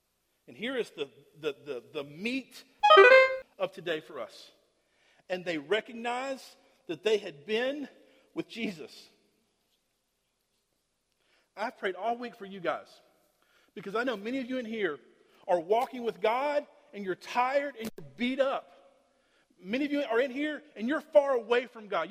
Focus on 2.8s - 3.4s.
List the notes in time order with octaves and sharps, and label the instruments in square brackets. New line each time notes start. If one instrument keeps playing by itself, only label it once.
[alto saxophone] G#5
D#5
G4
B4
C5